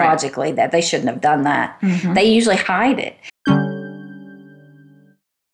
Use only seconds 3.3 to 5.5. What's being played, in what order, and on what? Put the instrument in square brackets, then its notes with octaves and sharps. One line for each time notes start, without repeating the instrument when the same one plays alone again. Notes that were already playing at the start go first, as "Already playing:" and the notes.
[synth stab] D3 G3 C#4 G6